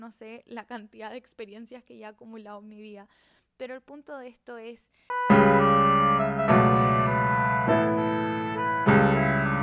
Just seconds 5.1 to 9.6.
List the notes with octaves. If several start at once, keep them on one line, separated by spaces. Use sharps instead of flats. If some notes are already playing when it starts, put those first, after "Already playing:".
Already playing: B4
C#2 C#3 G3
D5
E5
E5
C#2 B2 F#3 A3 D5
B4
A2 E3 B3 E4 A4
A4
B4
C#2 C#3 G3 A4
E4
D4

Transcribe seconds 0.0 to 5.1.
no sé la cantidad de experiencias que ya he acumulado en mi vida, pero el punto de esto es